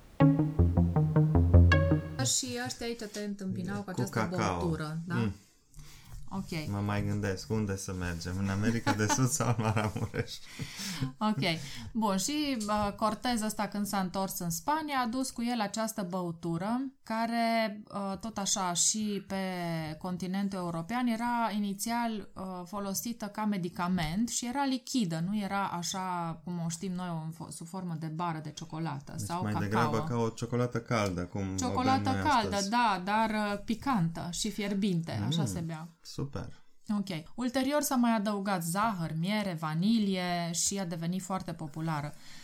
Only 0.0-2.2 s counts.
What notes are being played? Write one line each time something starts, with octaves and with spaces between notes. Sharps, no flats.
D#3 C#4
D#3
F2
F2
D#3
D#3
F2
F2
D#3 C#5
D#3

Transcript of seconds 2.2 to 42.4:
și ăștia aici te întâmpinau cu Cu această cacao. băutură. Da? Mm. Ok. Mă mai gândesc, unde să mergem? În America de Sud sau în Maramureș? Ok. Bun, și uh, Cortez ăsta când s-a întors în Spania a dus cu el această băutură care uh, tot așa și pe continentul european era inițial uh, folosită ca medicament și era lichidă, nu era așa cum o știm noi în fo- sub formă de bară de ciocolată Deci sau mai cacao. degrabă ca o ciocolată caldă, cum o bem Ciocolată noi caldă, astăzi. da, dar uh, picantă și fierbinte, așa se bea. Super. Ok. Ulterior s-a mai adăugat zahăr, miere, vanilie și a devenit foarte populară.